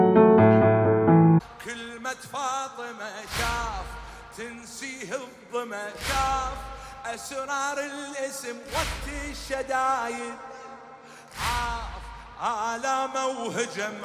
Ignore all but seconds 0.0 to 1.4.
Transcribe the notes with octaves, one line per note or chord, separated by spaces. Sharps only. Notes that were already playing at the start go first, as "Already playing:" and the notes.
Already playing: F#3 A3 F#5
A3
A2
A2
A2
E3